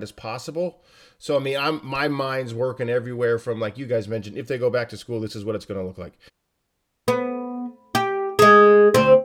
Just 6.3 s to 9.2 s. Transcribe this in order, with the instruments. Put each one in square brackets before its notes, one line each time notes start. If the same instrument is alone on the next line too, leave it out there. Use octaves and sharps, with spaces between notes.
[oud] B3
G4
G#3 G#4
D2 C4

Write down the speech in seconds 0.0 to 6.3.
it as possible. So I mean I'm my mind's working everywhere from like you guys mentioned if they go back to school this is what it's going to look like.